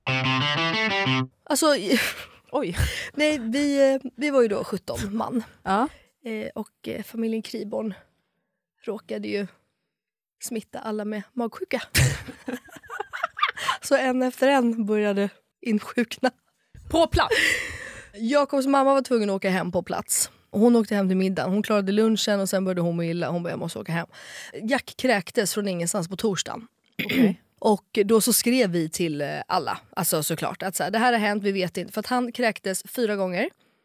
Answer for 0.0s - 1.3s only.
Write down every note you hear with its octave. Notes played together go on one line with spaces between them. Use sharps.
C3
C3
D3
E3
A3
G3
C3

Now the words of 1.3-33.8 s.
Alltså, Oj. nej, vi, eh, vi var ju då 17 man. Ja. Eh, och eh, familjen Kriborn råkade ju smitta alla med magsjuka. så en efter en började insjukna. På plats? Jakobs mamma var tvungen att åka hem på plats. Hon åkte hem till middagen, hon klarade lunchen och sen började hon må illa. Hon bara, jag måste åka hem. Jack kräktes från ingenstans på torsdagen. Och då så skrev vi till eh, alla, alltså såklart, att så här, det här har hänt, vi vet inte. För att han kräktes fyra gånger